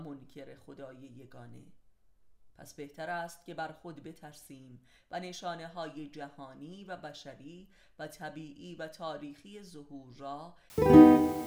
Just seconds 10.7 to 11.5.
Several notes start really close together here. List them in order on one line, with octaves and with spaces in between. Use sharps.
A4 B4 G4 B3 D#4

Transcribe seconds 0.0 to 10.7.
منکر خدای یگانه. پس بهتر است که بر خود بترسیم و نشانه های جهانی و بشری و طبیعی و تاریخی ظهور را